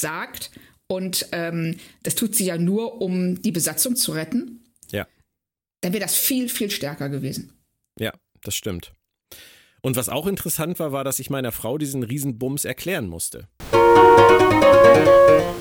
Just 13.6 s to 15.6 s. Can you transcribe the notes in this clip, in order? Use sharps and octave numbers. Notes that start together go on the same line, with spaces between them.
C#4 F4 A#4
D#4 F#4
C#4 F4
D#4 F#4
D#4 F#4
C4 D#4
C4 D#4 C#5
C#4 F4
A#3 C#4
D#3 F#3
F3 C#5
D#3
F3